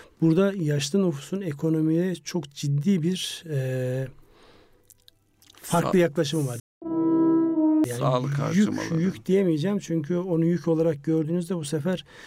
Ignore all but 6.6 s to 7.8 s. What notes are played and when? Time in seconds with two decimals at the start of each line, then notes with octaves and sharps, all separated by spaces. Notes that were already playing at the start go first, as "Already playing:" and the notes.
6.83 C2 C3 D#3 E4
7.53 D#4